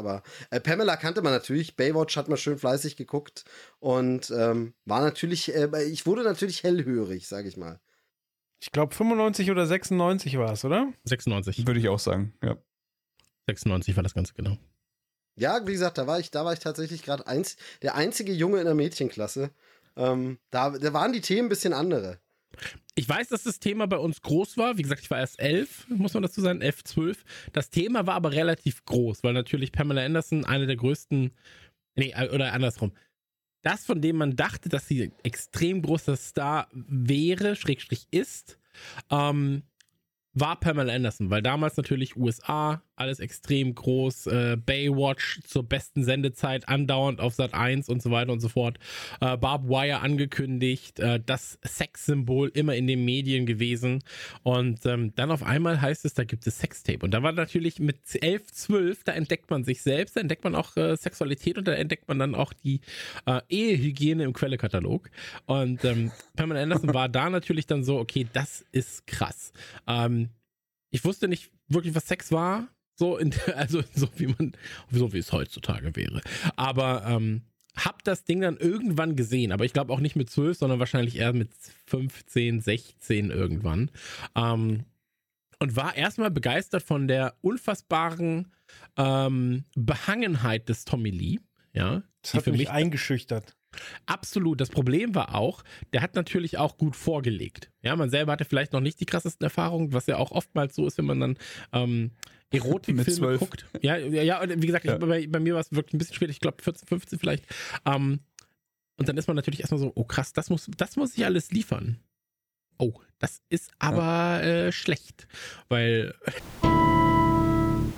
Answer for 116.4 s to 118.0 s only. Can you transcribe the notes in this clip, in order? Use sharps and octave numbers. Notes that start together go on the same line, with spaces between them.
D#1 D2 E4 B5